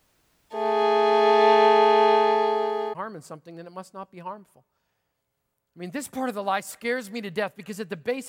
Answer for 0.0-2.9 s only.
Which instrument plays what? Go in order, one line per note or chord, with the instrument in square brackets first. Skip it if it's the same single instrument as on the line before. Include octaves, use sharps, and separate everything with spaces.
[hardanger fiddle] A3 G#4